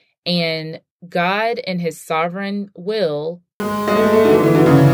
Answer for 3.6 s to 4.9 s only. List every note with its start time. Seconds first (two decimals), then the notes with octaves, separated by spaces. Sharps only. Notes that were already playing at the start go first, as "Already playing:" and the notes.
Already playing: G#3
3.88 G#3
3.96 A3
4.13 A3
4.25 D3
4.31 E3
4.44 E3
4.55 D3
4.66 C#3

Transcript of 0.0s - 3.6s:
And God, in his sovereign will,